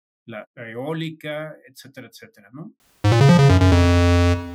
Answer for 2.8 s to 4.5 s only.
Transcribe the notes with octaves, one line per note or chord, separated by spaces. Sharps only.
G#2
A#2
C#3
F3
C#3
F#2
F#2
F2